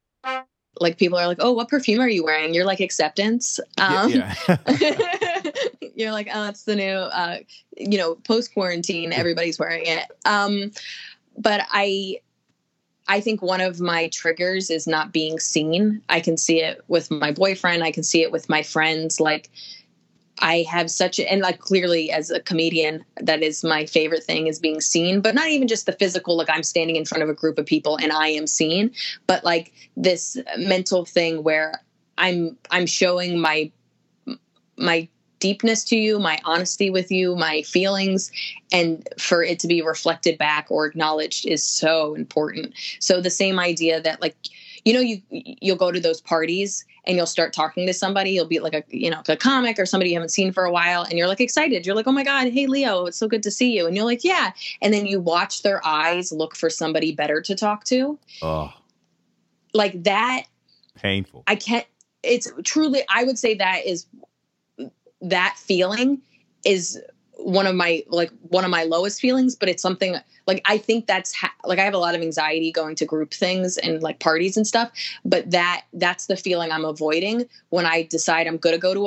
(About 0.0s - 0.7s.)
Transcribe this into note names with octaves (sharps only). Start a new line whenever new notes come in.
C4